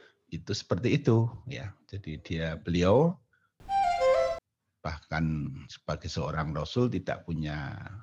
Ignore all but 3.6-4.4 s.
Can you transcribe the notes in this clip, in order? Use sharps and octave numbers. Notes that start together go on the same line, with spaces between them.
G5
F5
C5
E5